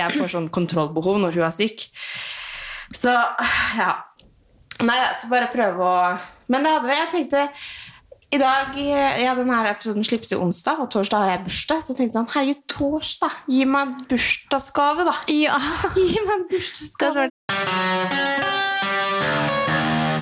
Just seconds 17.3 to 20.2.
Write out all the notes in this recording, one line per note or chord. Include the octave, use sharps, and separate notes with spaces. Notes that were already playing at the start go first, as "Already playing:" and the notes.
G3
F#3
C#4
G4
G3
D2
C#5
D#2